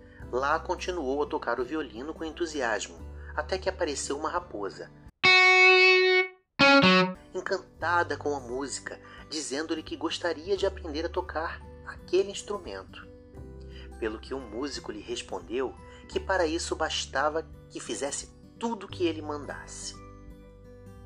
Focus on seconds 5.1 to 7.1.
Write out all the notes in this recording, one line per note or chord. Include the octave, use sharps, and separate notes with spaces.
F#4
C#4
F#3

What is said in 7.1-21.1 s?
encantada com a música, dizendo-lhe que gostaria de aprender a tocar aquele instrumento. Pelo que o músico lhe respondeu que para isso bastava que fizesse tudo o que ele mandasse.